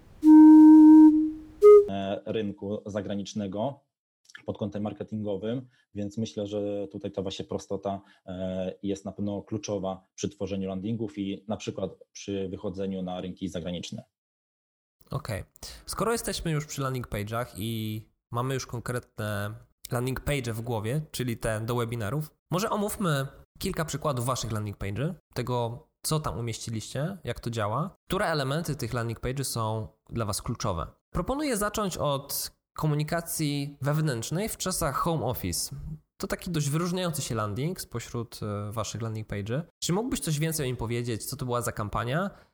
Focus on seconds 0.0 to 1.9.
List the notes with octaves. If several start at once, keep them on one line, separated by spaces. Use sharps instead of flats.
D#4
G#4